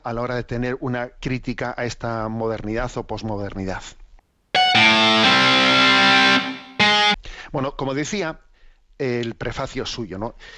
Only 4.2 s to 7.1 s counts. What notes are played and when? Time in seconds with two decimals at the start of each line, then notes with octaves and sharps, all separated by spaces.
4.56 F#5
4.75 A2
5.23 G3 C4
6.80 G#3